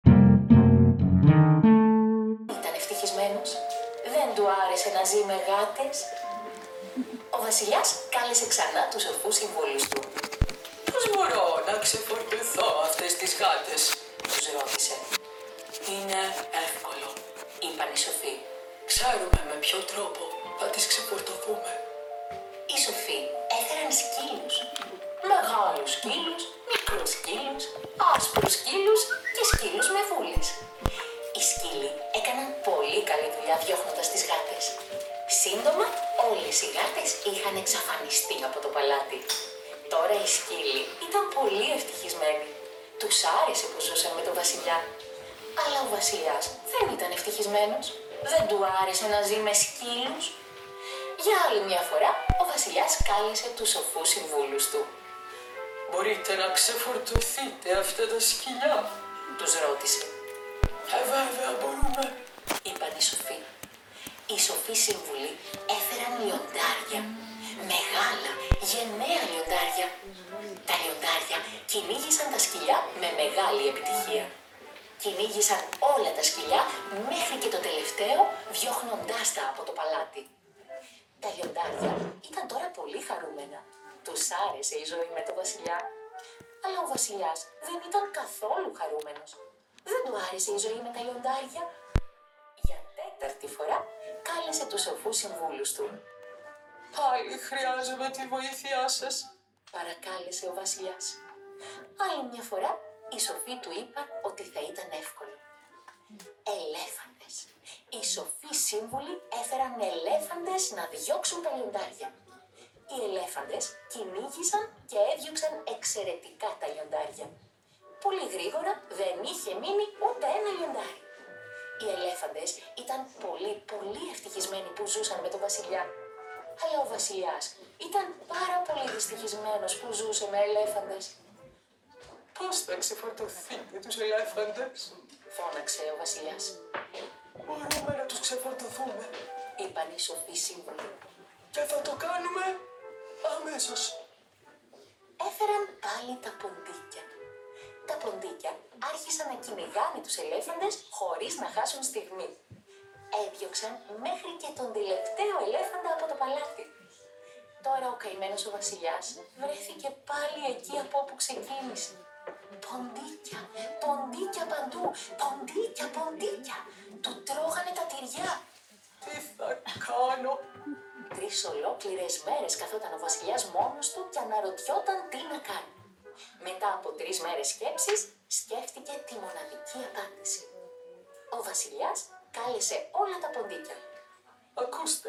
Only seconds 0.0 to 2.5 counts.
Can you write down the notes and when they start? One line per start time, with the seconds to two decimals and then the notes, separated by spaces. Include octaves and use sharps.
0.06 F2 C3 G3 A#3
0.50 F#2 C3 A3 A#3
0.99 F1 F#2
1.23 D3 D#3
1.63 A3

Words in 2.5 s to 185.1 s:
ήταν ευτυχισμένος. Δεν του άρεσε να ζει με γάτες. Ο βασιλιάς κάλεσε ξανά τους ορφούς συμβούλους του. «Πώς μπορώ να ξεφορτωθώ αυτές τις γάτες» τους ρώτησε. «Είναι εύκολο», είπαν οι σοφοί. «Ξέρουμε με ποιο τρόπο θα τις ξεφορτωθούμε». Οι σοφοί έφεραν σκύλους. Μεγάλους σκύλους, μικρούς σκύλους, άσπρους σκύλους και σκύλους με βούλες. Οι σκύλοι έκαναν πολύ καλή δουλειά διώχνοντας τις γάτες. Σύντομα όλες οι γάτες είχαν εξαφανιστεί από το παλάτι. Τώρα οι σκύλοι ήταν πολύ ευτυχισμένοι. Τους άρεσε που ζούσαν με τον βασιλιά. Αλλά ο βασιλιάς δεν ήταν ευτυχισμένος. Δεν του άρεσε να ζει με σκύλους. Για άλλη μια φορά, ο βασιλιάς κάλεσε τους σοφούς συμβούλους του. «Μπορείτε να ξεφορτωθείτε αυτά τα σκυλιά» τους ρώτησε. «Ε, βέβαια μπορούμε», είπαν οι σοφοί. Οι σοφοί σύμβουλοι έφεραν λιοντάρια. Μεγάλα, γενναία λιοντάρια. Τα λιοντάρια κυνήγησαν τα σκυλιά με μεγάλη επιτυχία. Κυνήγησαν όλα τα σκυλιά μέχρι και το τελευταίο, διώχνοντάς τα από το παλάτι. Τα λιοντάρια ήταν τώρα πολύ χαρούμενα. Τους άρεσε η ζωή με τον βασιλιά. Αλλά ο βασιλιάς δεν ήταν καθόλου χαρούμενος. Δεν του άρεσε η ζωή με τα λιοντάρια. Για τέταρτη φορά κάλεσε τους σοφούς συμβούλους του. «Πάλι χρειάζομαι τη βοήθειά σας», παρακάλεσε ο βασιλιάς. Άλλη μια φορά οι σοφοί του είπαν ότι θα ήταν εύκολο. Ελέφαντες. Οι σοφοί σύμβουλοι έφεραν ελέφαντες να διώξουν τα λιοντάρια. Οι ελέφαντες κυνήγησαν και έδιωξαν εξαιρετικά τα λιοντάρια. Πολύ γρήγορα δεν είχε μείνει ούτε ένα λιοντάρι. Οι ελέφαντες ήταν πολύ πολύ ευτυχισμένοι που ζούσαν με τον βασιλιά. Αλλά ο βασιλιάς ήταν πάρα πολύ δυστυχισμένος που ζούσε με ελέφαντες. Πώς θα ξεφορτωθείτε τους ελέφαντες, φώναξε ο βασιλιάς. Μπορούμε να τους ξεφορτωθούμε, είπαν οι σοφοί σύμβουλοι. Και θα το κάνουμε αμέσως. Έφεραν πάλι τα ποντίκια. Τα ποντίκια άρχισαν να κυνηγάνε τους ελέφαντες χωρίς να χάσουν στιγμή. Έδιωξαν μέχρι και τον τελευταίο ελέφαντα από το παλάτι. Τώρα ο καημένος ο βασιλιάς βρέθηκε πάλι εκεί από όπου ξεκίνησε. Ποντίκια, ποντίκια παντού, ποντίκια, ποντίκια. Του τρώγανε τα τυριά. Τι θα κάνω; Τρεις ολόκληρες μέρες καθόταν ο βασιλιάς μόνος του και αναρωτιόταν τι να κάνει. Μετά από τρεις μέρες σκέψης, σκέφτηκε τη μοναδική απάντηση. Ο βασιλιάς κάλεσε όλα τα ποντίκια. Ακούστε